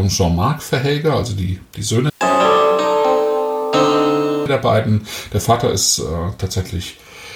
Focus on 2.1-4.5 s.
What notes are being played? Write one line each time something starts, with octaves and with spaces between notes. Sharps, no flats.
F#2 C5 G#5 A5 D#6
G3 A4 D5
D#4
C4
D3 C4 D#4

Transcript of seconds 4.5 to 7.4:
der beiden. Der Vater ist äh, tatsächlich